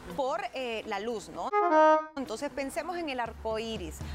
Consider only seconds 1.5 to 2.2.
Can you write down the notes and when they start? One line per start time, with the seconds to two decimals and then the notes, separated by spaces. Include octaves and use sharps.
1.53 G#4
1.61 F4
1.70 D#4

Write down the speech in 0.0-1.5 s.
por eh, la luz, ¿no?